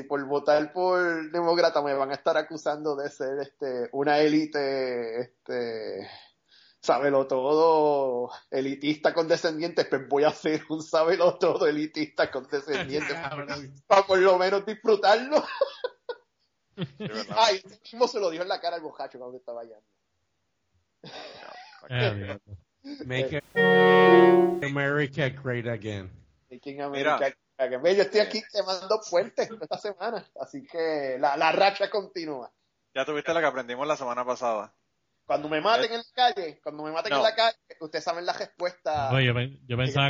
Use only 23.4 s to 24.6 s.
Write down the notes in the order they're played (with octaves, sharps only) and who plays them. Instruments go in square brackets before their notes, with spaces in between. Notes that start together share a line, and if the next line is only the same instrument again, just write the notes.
[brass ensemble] D3 F#3 [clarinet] A#4
[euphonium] F4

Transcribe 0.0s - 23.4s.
por votar por demócrata me van a estar acusando de ser este una élite, este, sábelo todo, elitista condescendiente, pues voy a ser un sábelo todo elitista condescendiente para por lo menos disfrutarlo. Ay, mismo se lo dijo en la cara al bojacho cuando estaba allá. Diablo. Make